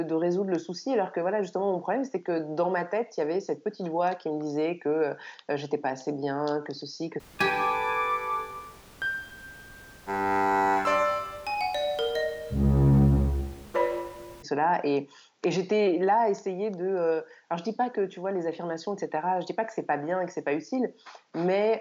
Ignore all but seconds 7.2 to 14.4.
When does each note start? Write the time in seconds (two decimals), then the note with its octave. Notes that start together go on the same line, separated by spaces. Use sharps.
7.40 G4 A4 B4 G#5 D6
9.02 G6
10.08 G2
10.85 D5 C6 E6
11.47 G#5
11.61 F#5
11.74 D5
11.99 A#4
12.15 D#5
12.52 C#2 C#3
13.74 F4 B4 C#5 D5 B5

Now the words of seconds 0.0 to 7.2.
de, résoudre le souci alors que voilà justement mon problème c'était que dans ma tête il y avait cette petite voix qui me disait que euh, j'étais pas assez bien que ceci que